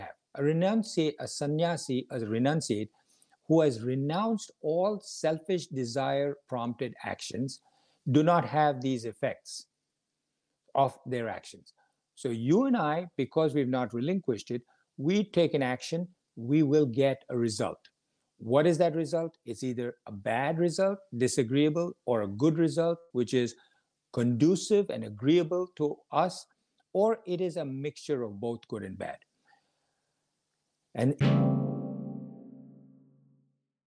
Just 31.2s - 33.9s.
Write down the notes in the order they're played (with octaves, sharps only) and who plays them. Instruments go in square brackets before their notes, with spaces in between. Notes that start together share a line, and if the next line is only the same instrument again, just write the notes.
[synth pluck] C#3 E3 G3 A3 A#3 C4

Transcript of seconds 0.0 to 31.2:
have. A renunciate, a sannyasi, a renunciate, who has renounced all selfish desire prompted actions, do not have these effects of their actions. So you and I, because we've not relinquished it, we take an action, we will get a result. What is that result? It's either a bad result, disagreeable, or a good result, which is conducive and agreeable to us, or it is a mixture of both good and bad. And